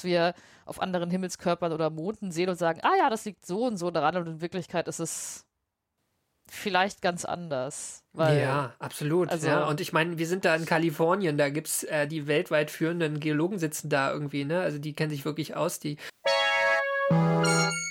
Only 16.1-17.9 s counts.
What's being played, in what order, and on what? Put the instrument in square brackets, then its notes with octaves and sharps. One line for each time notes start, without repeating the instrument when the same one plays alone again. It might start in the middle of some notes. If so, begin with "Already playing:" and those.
[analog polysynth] C#5 [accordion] E5 G#5 A#5
[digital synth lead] E3 [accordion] G3 G#4
[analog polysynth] F6 C#7
C#7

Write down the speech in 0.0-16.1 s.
wir auf anderen Himmelskörpern oder Monden sehen und sagen, ah ja, das liegt so und so daran. Und in Wirklichkeit ist es vielleicht ganz anders. Weil, ja, absolut. also- ja. Und ich meine, wir sind da in Kalifornien, da gibt's äh, die weltweit führenden Geologen sitzen da irgendwie, ne? Also die kennen sich wirklich aus, die